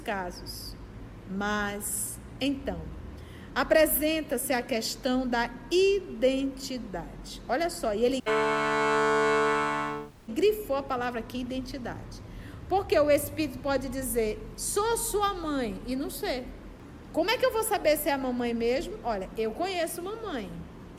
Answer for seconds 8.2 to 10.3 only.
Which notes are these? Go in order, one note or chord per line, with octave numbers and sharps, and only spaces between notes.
D3 A3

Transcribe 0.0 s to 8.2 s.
casos. Mas, então, apresenta-se a questão da identidade. Olha só, e ele